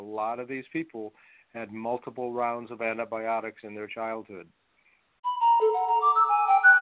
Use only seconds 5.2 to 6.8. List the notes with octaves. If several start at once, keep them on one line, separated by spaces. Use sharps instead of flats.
B5
A#5
A4
F#5
A#5
D6
E6
G#5
G5
F#6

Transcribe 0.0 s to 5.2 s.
lot of these people had multiple rounds of antibiotics in their childhood.